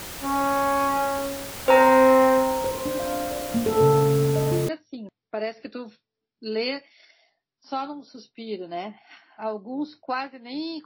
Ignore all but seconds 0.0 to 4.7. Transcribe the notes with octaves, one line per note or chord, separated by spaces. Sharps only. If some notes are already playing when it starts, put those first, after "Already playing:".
C#4
C4 C5 A#5
C5
D4
F5
D5
A#3
A4
C#3
D#5
F4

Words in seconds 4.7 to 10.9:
assim. Parece que tu lê só num suspiro, né? Alguns quase nem